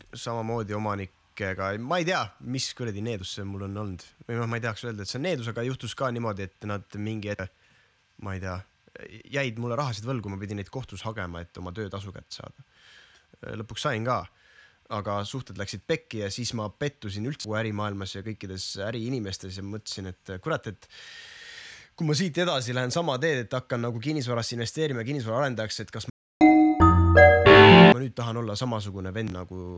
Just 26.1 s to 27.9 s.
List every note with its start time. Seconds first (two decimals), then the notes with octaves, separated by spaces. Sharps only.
26.41 D#4 F#5
26.80 F2 E4 D#6
27.15 A#4 D5 F#5
27.46 D2 G#2 D#4 G4
27.71 F3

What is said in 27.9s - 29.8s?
ma nüüd tahan olla samasugune vend nagu